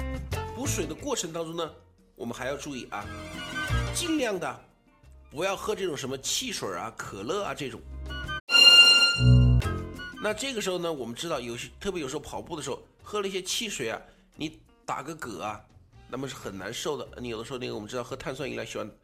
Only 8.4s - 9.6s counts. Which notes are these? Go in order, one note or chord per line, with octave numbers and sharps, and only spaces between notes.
F6
B1